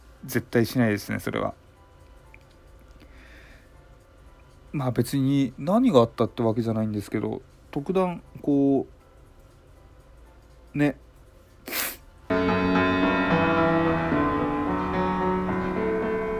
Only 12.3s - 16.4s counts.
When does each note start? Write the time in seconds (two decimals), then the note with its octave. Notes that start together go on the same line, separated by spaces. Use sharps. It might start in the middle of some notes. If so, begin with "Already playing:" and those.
Already playing: F#2 A3
12.48 F#2
12.75 F#2
13.03 G2
13.30 E3
13.57 E4
13.85 E2
14.12 D3
14.39 E2
14.67 F#3
14.93 F#3
15.21 F#3
15.48 C2
15.76 A3
16.02 A3